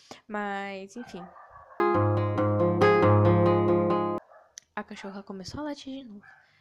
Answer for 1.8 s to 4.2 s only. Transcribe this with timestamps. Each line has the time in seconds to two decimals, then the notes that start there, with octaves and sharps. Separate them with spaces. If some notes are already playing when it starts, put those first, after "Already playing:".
Already playing: G#3 F4 G#4
1.94 G#2
2.17 G#3
2.38 G#2
2.60 F3
2.81 F3 G#4
3.02 G#2
3.25 F3
3.46 G#3
3.68 F3
3.90 G#3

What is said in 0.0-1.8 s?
Mas, enfim,